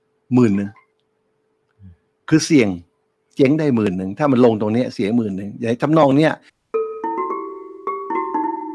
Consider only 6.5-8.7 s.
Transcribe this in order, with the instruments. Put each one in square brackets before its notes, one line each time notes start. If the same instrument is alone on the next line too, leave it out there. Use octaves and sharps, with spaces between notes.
[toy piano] A4
E4
F#4
G4
G4
E4
F#4
D#4
E4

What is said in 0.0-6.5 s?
หมื่นหนึ่งคือเสี่ยงเจ๊งได้หมื่นหนึ่งถ้ามันลงตรงนี้เสียหมื่นหนึ่งอย่างทำนองเนี้ย